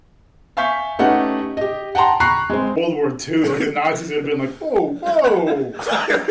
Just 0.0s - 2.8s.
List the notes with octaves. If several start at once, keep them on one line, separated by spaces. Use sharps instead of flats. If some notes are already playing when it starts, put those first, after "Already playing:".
E5 F5 G#5 C#6 G6 B6
A3 C#4 D#4 G4 B4 F#5
G4 D#5
F#5 G5 A5 A#5 C6
A#5 B5 C#6 F#6 C7
G#3 C4